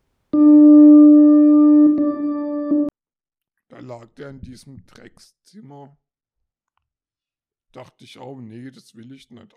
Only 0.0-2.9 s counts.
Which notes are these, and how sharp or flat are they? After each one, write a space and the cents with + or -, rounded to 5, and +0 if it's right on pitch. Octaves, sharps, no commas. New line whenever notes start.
D4 +25
D4 -5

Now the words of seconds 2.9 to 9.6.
Da lag der in diesem Dreckszimmer. Dachte ich auch, nee, das will ich nicht.